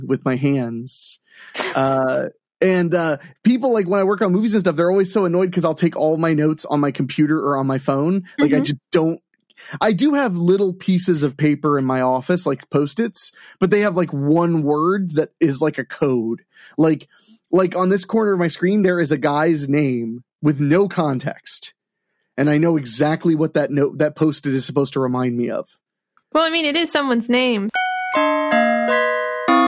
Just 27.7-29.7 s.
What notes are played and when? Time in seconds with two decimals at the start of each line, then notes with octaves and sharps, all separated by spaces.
27.74 F#5 F#6
28.12 D4 D#5 C6 C#7
28.51 A#3 D#5 F5 G#6
28.88 B4 D#5 C6 G#6 B6
29.48 C4 E4 F5 C#6 D#6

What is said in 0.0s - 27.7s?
with my hands." Uh and uh people like when I work on movies and stuff, they're always so annoyed cuz I'll take all my notes on my computer or on my phone. Like I Mhm. just don't I do have little pieces of paper in my office, like post-its, but they have like one word that is like a code. Like, like on this corner of my screen, there is a guy's name with no context. And I know exactly what that note, that post-it is supposed to remind me of. Well, I mean, it is someone's name,